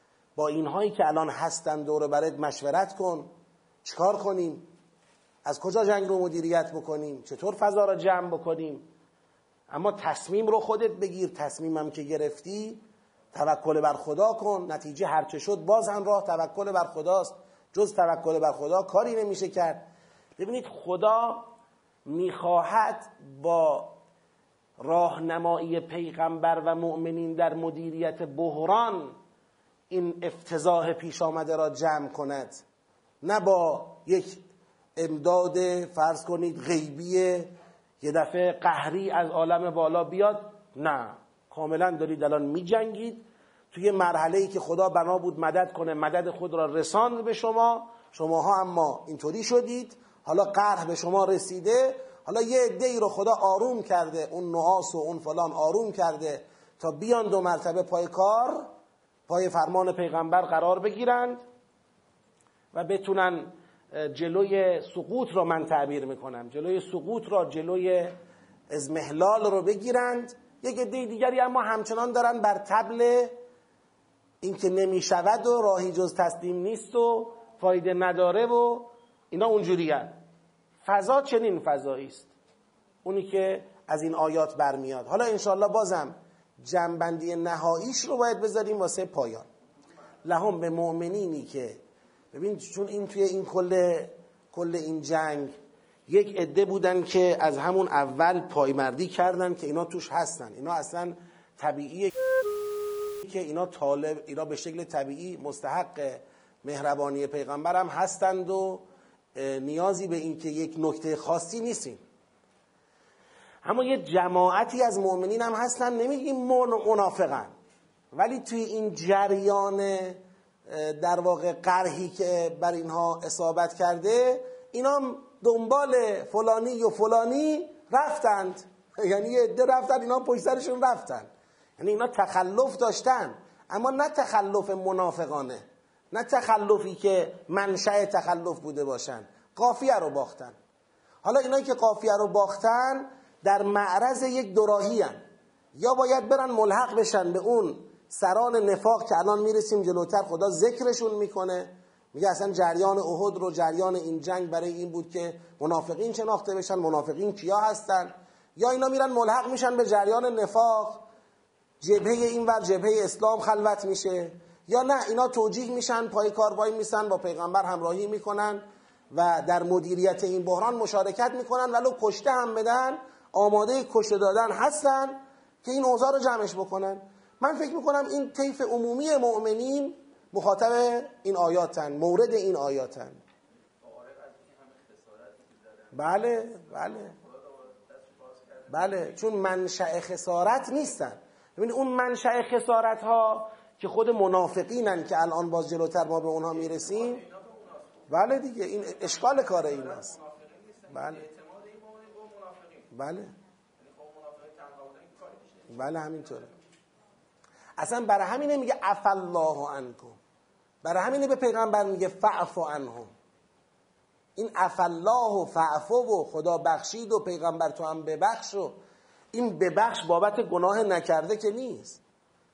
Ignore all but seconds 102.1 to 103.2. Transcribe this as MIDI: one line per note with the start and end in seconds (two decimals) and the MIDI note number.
102.15 102.43 72
102.44 103.20 68